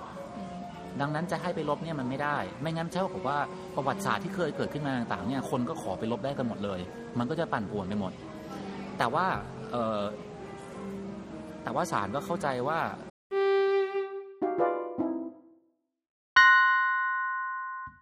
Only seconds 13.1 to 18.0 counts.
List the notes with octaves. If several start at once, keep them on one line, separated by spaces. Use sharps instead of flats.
G4
D#4 F#4 G4 F5
F4 G#4 B4 D5 D#5 F5
C4 D#4 E4
C6 F#6 A#6